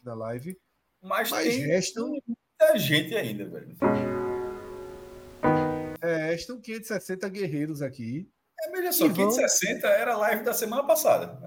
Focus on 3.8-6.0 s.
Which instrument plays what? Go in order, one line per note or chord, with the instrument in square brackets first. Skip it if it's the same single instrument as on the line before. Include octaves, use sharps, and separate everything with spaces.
[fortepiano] B2 G#3 C#4
D#3 B3 D#4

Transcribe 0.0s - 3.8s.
na live. Mas, mas restam. Muita gente ainda, velho.